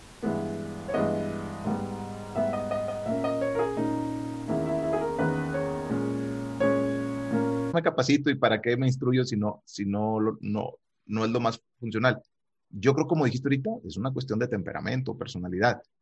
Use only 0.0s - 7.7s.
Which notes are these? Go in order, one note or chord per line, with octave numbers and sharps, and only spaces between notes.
G2 E3 G#3 B3
C#5
G2 E3 G#3 B3 D#5
G#2 G3 B3
G#2 G3 B3 E5
D#5
D#5
D#5
A#2 A#3 C#4 E5
D#5
C#5
A#4
G#4
A#2 A#3 C#4 D#4
E2 D#3 A#3 C#4 E4
E4
E4
G#4
A#4
E2 D#3 A#3 C#4 B4
C#5
A#2 G#3 C#4
A#2 G#3 C#4 C#5
A#2 A#3 C#4